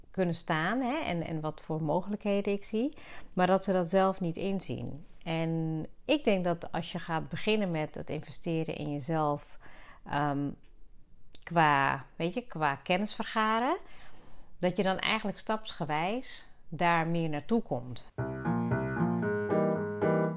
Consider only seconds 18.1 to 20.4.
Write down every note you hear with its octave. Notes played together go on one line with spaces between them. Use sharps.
C2
A#2 F3
C2
A#2 F3
G#2
E3 G3 A#3 D#4
G#2
E3 G3 A#3 D#4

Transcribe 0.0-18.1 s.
kunnen staan hè, en, en wat voor mogelijkheden ik zie, maar dat ze dat zelf niet inzien. En ik denk dat als je gaat beginnen met het investeren in jezelf um, qua, weet je, qua kennis vergaren, dat je dan eigenlijk stapsgewijs daar meer naartoe komt.